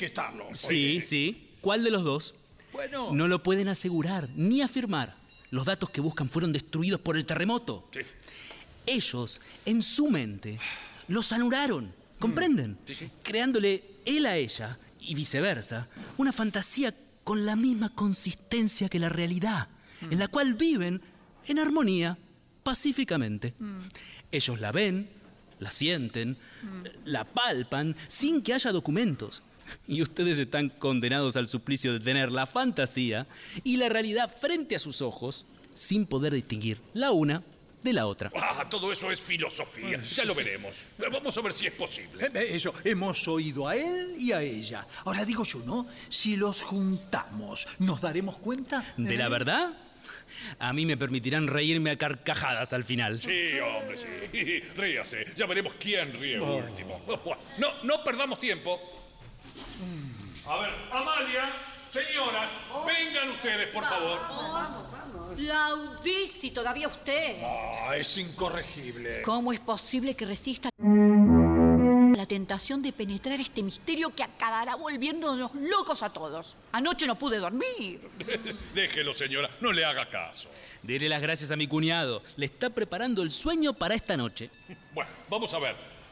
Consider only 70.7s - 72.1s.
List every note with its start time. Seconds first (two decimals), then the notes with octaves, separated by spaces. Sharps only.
70.83 G#3
71.30 E2
71.82 B3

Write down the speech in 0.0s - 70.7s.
que estarlo. Sí, sí. ¿Cuál de los dos? Bueno. No lo pueden asegurar ni afirmar. Los datos que buscan fueron destruidos por el terremoto. Sí. Ellos, en su mente, los anularon. ¿Comprenden? Sí, sí. Creándole él a ella y viceversa una fantasía con la misma consistencia que la realidad, en la cual viven en armonía, pacíficamente. Ellos la ven, la sienten, la palpan, sin que haya documentos. Y ustedes están condenados al suplicio de tener la fantasía y la realidad frente a sus ojos, sin poder distinguir la una de la otra. Ah, todo eso es filosofía. Ya lo veremos. Vamos a ver si es posible. Eh, eh, Eso, hemos oído a él y a ella. Ahora digo yo, ¿no? Si los juntamos, ¿nos daremos cuenta? ¿De la ¿Eh? verdad? A mí me permitirán reírme a carcajadas al final. Sí, hombre, sí. Ríase. Ya veremos quién ríe último. No, no perdamos tiempo. A ver, Amalia, señoras, vengan ustedes, por favor. Laudici, todavía usted. Ah, es incorregible. ¿Cómo es posible que resista